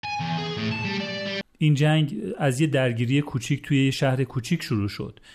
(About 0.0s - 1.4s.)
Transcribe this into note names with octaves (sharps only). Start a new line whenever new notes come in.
G#5
E2
G#4
A2
A5
G3
D5
G3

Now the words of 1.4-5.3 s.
این جنگ از یه درگیری کوچیک توی یه شهر کوچیک شروع شد.